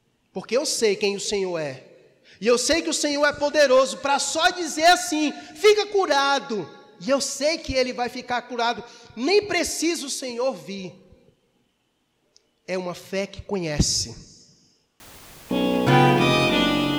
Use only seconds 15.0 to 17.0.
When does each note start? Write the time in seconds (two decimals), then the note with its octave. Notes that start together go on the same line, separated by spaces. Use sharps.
15.51 B1 C#4
15.87 C#3 B3 F4 G5
16.19 F1 D#5 D6
16.51 F#1 D4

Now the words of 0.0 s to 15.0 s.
porque eu sei quem o Senhor é. E eu sei que o Senhor é poderoso para só dizer assim: fica curado. E eu sei que ele vai ficar curado. Nem precisa o Senhor vir. É uma fé que conhece.